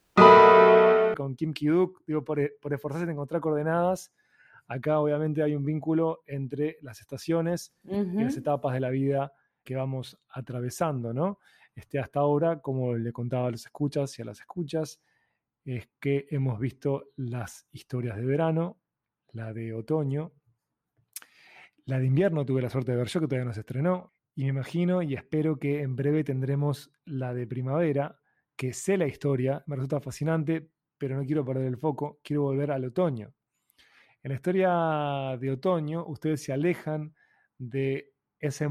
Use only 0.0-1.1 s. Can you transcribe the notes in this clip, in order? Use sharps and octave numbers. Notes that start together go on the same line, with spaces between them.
B1 A3 G4 A4 A#4 B5 D#6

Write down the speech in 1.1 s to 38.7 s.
con Kim Ki-duk, digo, por, esforzarse en encontrar coordenadas. Acá obviamente hay un vínculo entre las estaciones y las etapas de la vida que vamos atravesando, ¿no? Este, hasta ahora, como le contaba a los escuchas y a las escuchas, es que hemos visto las historias de verano, la de otoño, la de invierno tuve la suerte de ver yo, que todavía no se estrenó, y me imagino y espero que en breve tendremos la de primavera, que sé la historia, me resulta fascinante, pero no quiero perder el foco, quiero volver al otoño. En la historia de otoño, ustedes se alejan de ese